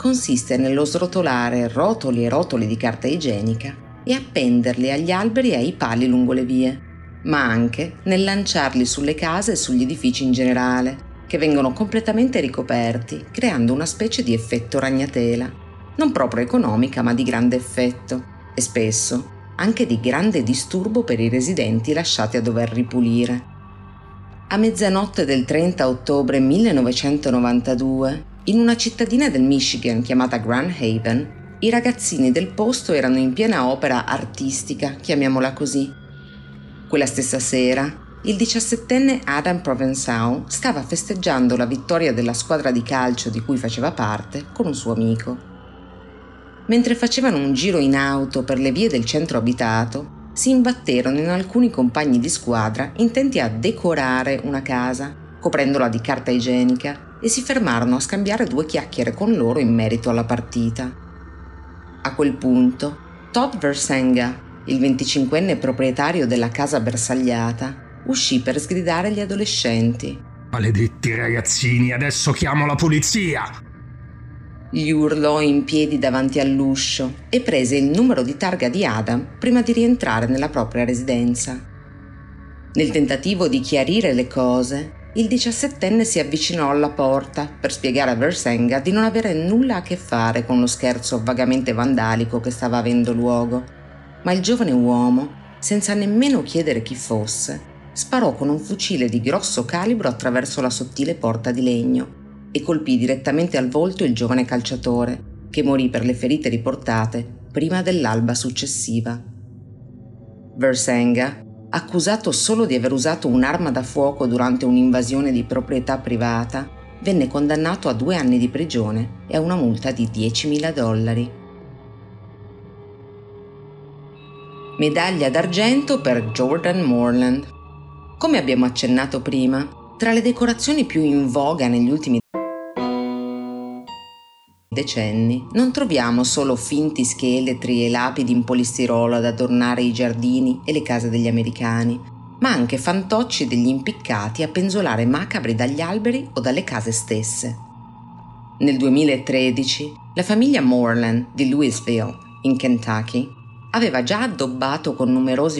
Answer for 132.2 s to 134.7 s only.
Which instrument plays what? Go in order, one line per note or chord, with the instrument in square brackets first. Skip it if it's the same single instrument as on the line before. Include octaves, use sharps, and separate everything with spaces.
[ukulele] E4 C5
[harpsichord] B2 B3 F4 [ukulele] B4
[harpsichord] A#5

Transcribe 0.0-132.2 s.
consiste nello srotolare rotoli e rotoli di carta igienica e appenderli agli alberi e ai pali lungo le vie, ma anche nel lanciarli sulle case e sugli edifici in generale, che vengono completamente ricoperti, creando una specie di effetto ragnatela, non proprio economica ma di grande effetto, e spesso anche di grande disturbo per i residenti lasciati a dover ripulire. A mezzanotte del 30 ottobre 1992, in una cittadina del Michigan chiamata Grand Haven, i ragazzini del posto erano in piena opera artistica, chiamiamola così. Quella stessa sera, il diciassettenne Adam Provençal stava festeggiando la vittoria della squadra di calcio di cui faceva parte con un suo amico. Mentre facevano un giro in auto per le vie del centro abitato, si imbatterono in alcuni compagni di squadra intenti a decorare una casa, coprendola di carta igienica, e si fermarono a scambiare due chiacchiere con loro in merito alla partita. A quel punto, Todd Versenga, il 25enne proprietario della casa bersagliata, uscì per sgridare gli adolescenti. Maledetti ragazzini, adesso chiamo la polizia! Gli urlò in piedi davanti all'uscio e prese il numero di targa di Adam prima di rientrare nella propria residenza. Nel tentativo di chiarire le cose, il diciassettenne si avvicinò alla porta per spiegare a Versenga di non avere nulla a che fare con lo scherzo vagamente vandalico che stava avendo luogo, ma il giovane uomo, senza nemmeno chiedere chi fosse, sparò con un fucile di grosso calibro attraverso la sottile porta di legno e colpì direttamente al volto il giovane calciatore, che morì per le ferite riportate prima dell'alba successiva. Versenga accusato solo di aver usato un'arma da fuoco durante un'invasione di proprietà privata, venne condannato a due anni di prigione e a una multa di 10.000 dollari. Medaglia d'argento per Jordan Morland. Come abbiamo accennato prima, tra le decorazioni più in voga negli ultimi